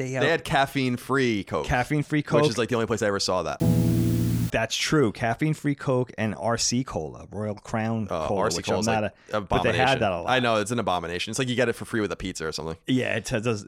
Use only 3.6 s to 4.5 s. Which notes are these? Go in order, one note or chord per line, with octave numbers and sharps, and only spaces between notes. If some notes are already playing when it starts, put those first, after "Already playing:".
A#1 E2 E3